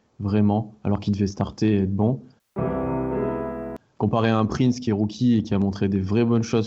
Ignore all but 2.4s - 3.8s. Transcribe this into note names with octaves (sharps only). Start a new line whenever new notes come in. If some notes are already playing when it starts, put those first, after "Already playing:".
C2 C3 E3 G3
G#3 B3 E4